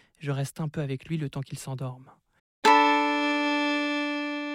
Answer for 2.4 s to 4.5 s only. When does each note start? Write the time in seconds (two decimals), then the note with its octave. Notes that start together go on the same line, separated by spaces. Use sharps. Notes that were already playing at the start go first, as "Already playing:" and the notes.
2.65 D4 A4 B5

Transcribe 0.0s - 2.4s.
je reste un peu avec lui le temps qu'il s'endorme.